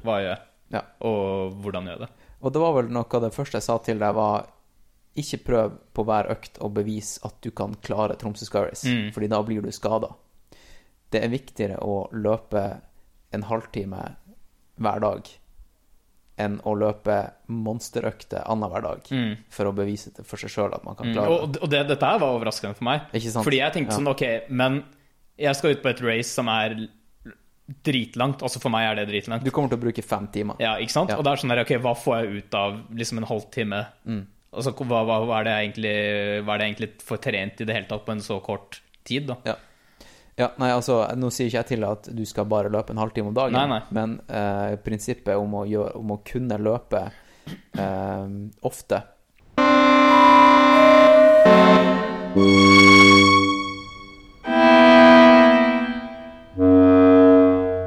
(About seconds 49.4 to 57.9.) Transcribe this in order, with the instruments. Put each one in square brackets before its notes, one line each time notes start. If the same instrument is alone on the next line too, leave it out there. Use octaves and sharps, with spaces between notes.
[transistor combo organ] C4 D4
[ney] B5
D#5
[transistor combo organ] F#3 A3 C4
[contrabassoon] G2 [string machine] C#6
[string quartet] A#3 B3 E4 G5
[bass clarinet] F#2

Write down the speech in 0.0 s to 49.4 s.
Hva gjør jeg? Ja. Og hvordan gjør jeg det? Og det var vel noe av det første jeg sa til deg, var ikke prøv på hver økt å bevise at du kan klare Tromsø Sky Mm. fordi da blir du skada. Det er viktigere å løpe en halvtime hver dag enn å løpe monsterøkter annenhver dag Mm. for å bevise det for seg sjøl at man kan Mm. klare det. Og, og det, dette her var overraskende for meg. Ikke sant? Fordi jeg tenkte Ja. sånn, ok, men jeg skal ut på et race som er dritlangt. Altså for meg er det dritlangt. Du kommer til å bruke fem timer. Ja, ikke sant? Ja. Og det er sånn der, ok, hva får jeg ut av liksom en halvtime? Mm. Altså, hva, hva, hva, er det egentlig, hva er det egentlig får trent i det hele tatt på en så kort tid, da? Ja. ja, nei, altså, nå sier ikke jeg til at du skal bare løpe en halvtime om dagen, Nei, nei. men eh, prinsippet om å, gjøre, om å kunne løpe eh, ofte,